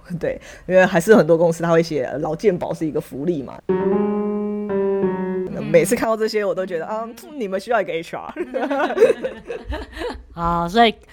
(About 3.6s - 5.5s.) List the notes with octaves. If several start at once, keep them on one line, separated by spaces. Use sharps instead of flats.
F#3
G3
G#3
G3
F#3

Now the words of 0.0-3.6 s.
对，因为还是很多公司他会写劳健保是一个福利嘛。